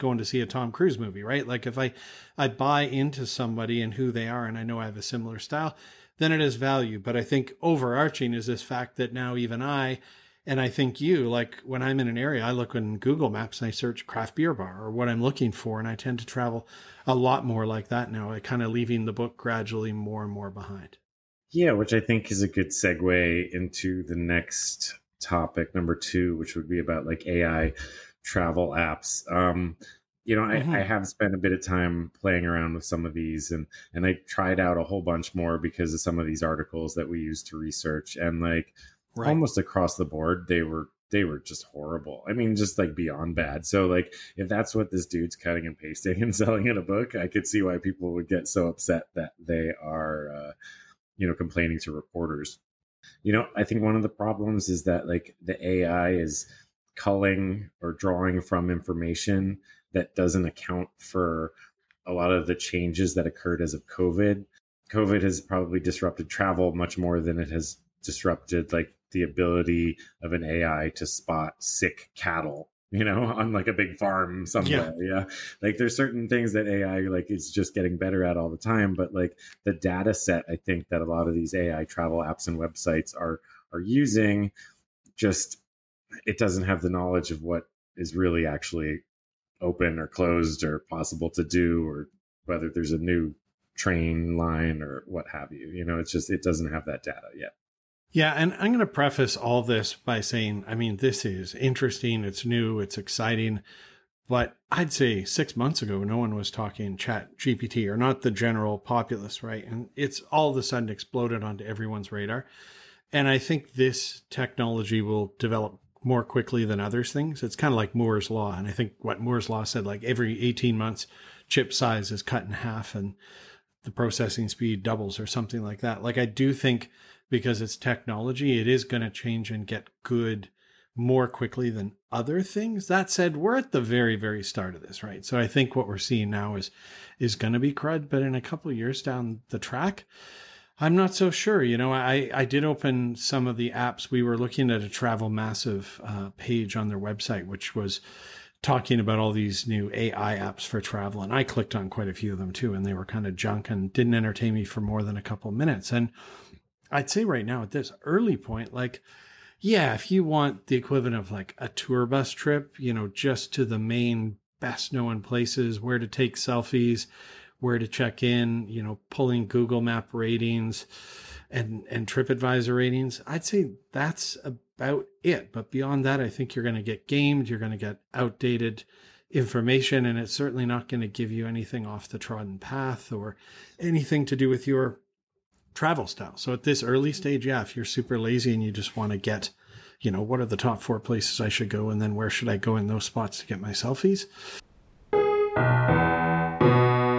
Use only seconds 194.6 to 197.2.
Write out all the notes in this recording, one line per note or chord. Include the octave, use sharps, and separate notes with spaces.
G#4
B1
E2
B2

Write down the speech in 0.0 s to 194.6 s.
going to see a Tom Cruise movie, right? Like if I, I buy into somebody and who they are and I know I have a similar style, then it has value. But I think overarching is this fact that now even I, and I think you, like when I'm in an area, I look in Google Maps and I search craft beer bar or what I'm looking for. And I tend to travel a lot more like that now. I kind of leaving the book gradually more and more behind. Yeah, which I think is a good segue into the next topic, number two, which would be about like AI travel apps. Um, you know, mm-hmm. I, I, have spent a bit of time playing around with some of these and, and I tried out a whole bunch more because of some of these articles that we used to research and like right. almost across the board, they were, they were just horrible. I mean, just like beyond bad. So like, if that's what this dude's cutting and pasting and selling in a book, I could see why people would get so upset that they are, uh, you know, complaining to reporters. You know, I think one of the problems is that like the AI is culling or drawing from information that doesn't account for a lot of the changes that occurred as of COVID. COVID has probably disrupted travel much more than it has disrupted like the ability of an AI to spot sick cattle, you know, on like a big farm somewhere. Yeah. yeah. Like there's certain things that AI like is just getting better at all the time. But like the data set, I think that a lot of these AI travel apps and websites are are using just it doesn't have the knowledge of what is really actually open or closed or possible to do or whether there's a new train line or what have you. You know, it's just, it doesn't have that data yet. Yeah. And I'm going to preface all this by saying, I mean, this is interesting. It's new. It's exciting. But I'd say six months ago, no one was talking chat GPT or not the general populace, right? And it's all of a sudden exploded onto everyone's radar. And I think this technology will develop more quickly than others things. It's kind of like Moore's law. And I think what Moore's law said, like every 18 months, chip size is cut in half and the processing speed doubles or something like that. Like I do think because it's technology, it is going to change and get good more quickly than other things. That said, we're at the very, very start of this, right? So I think what we're seeing now is, is going to be crud, but in a couple years down the track, I'm not so sure. You know, I, I did open some of the apps. We were looking at a Travel Massive uh, page on their website, which was talking about all these new AI apps for travel. And I clicked on quite a few of them too, and they were kind of junk and didn't entertain me for more than a couple minutes. And I'd say right now at this early point, like, yeah, if you want the equivalent of like a tour bus trip, you know, just to the main best known places, where to take selfies, where to check in, you know, pulling Google map ratings and, and TripAdvisor ratings. I'd say that's about it. But beyond that, I think you're going to get gamed. You're going to get outdated information and it's certainly not going to give you anything off the trodden path or anything to do with your travel style. So at this early stage, yeah, if you're super lazy and you just want to get, you know, what are the top four places I should go and then where should I go in those spots to get my selfies?